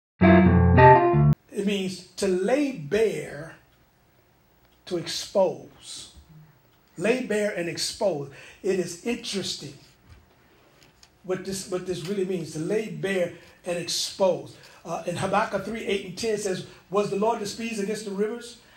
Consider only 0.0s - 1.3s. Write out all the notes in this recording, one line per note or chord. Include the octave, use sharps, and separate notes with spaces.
F#2 F#3 E4 F4
F2 B2
C3 G4 D#5 A5
F4
D2